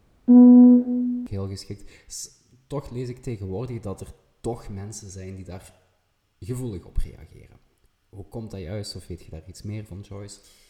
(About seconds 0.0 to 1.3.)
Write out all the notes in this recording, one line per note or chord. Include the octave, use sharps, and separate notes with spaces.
B3